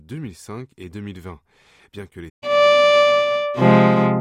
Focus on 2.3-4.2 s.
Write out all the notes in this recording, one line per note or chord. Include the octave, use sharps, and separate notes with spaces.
D5
C3 F3 G#3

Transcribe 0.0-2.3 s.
2005 et 2020. Bien que les